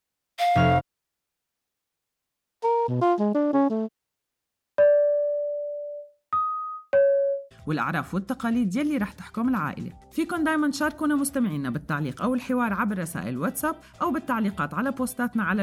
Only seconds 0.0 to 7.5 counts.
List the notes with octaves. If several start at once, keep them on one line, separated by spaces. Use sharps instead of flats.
F5
F1 C#5 F6
A#4
B2
F4
G#3
D4
C#4
A3
D5
D#6
C#5